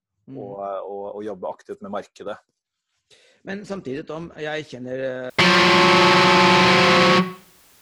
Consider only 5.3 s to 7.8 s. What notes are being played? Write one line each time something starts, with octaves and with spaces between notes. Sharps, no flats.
F3 F#3